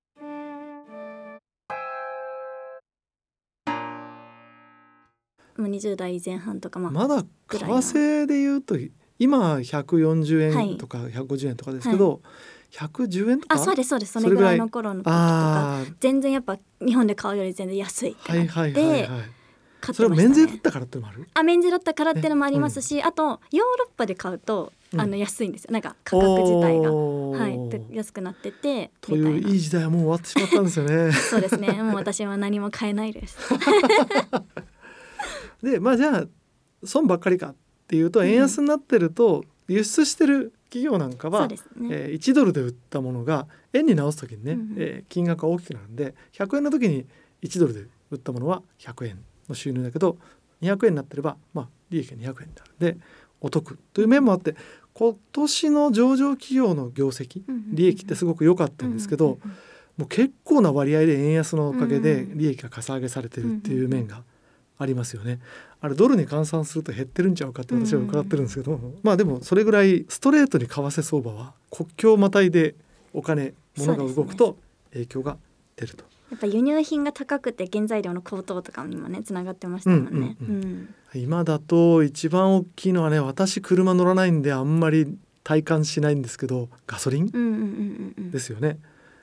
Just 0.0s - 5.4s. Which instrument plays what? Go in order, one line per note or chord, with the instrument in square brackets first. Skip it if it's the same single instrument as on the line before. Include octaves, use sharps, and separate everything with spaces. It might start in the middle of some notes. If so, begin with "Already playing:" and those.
[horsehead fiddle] D4
A3 D5
[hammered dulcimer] C5 E5 G5 G#5
[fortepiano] A#2 [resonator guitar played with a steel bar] D4 C#5 A#5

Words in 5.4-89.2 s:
20代前半とかまあ、まだ為替で言うと 今140円とか150円とかですけど、110円とか？あそうですそうです。それぐらい？の頃の時とか。全然やっぱ日本で買うより全然安いって。はいなってはいはいはい。買ってまそれは免税だっねたからってのもある？あ免税だったからっていうのもありますし、あとヨーロッパで買うとうん。あの安いんですよ。なんか価格自体が、はい、で安くなっててといないいうい時代はもう終わってしまったんですよね。そうですね。もう私は何も買えないですでまあじゃあ損ばっかりかっていうと円安になってると輸出してる企業なんかは、ね、えー1ドルで売ったものが円に直す時にね、うんうん。えー金額が大きくなるんで100円の時に 1ドルで売ったものは100円の収入だけど 200円になってれば、まあ、利益が200円になるんで お得という面もあって今年の上場企業の業績利益ってすごく良かったんですけど、もう結構な割合で円安のおかげでうん。利益がかさ上げされてるっていう面がありますよね。あれドルに換算すると減ってるんちゃうかって私は伺ってるんですけど、まあでもそれぐらいストレートに為替相場は国境をまたいでお金物が動くと影響が出ると。やっぱ輸入品が高くて原材料の高騰とかにもねつながってましたもんね。うんうんうん今だと一番大きいのはね私車乗らないんであんまり体感しないんですけどガソリンうんうんうんうんですよね。